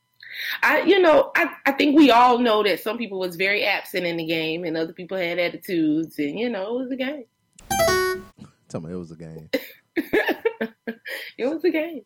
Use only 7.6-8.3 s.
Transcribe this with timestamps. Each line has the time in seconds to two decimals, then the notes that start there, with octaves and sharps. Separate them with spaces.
7.71 G5
7.79 E5
7.88 F#4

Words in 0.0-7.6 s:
I, you know, I, I think we all know that some people was very absent in the game, and other people had attitudes, and you know, it was a game.